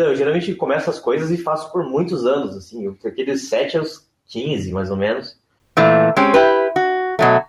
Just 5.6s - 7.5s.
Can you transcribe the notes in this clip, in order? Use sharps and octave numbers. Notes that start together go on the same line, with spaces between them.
A#2 E3 A3
G#3 C4 C#4 G4
E4 G4 B4
F#4
B2 F#3 A3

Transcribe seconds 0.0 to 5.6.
Eu geralmente começo as coisas e faço por muitos anos, assim. Eu toquei dos 7 aos 15, mais ou menos.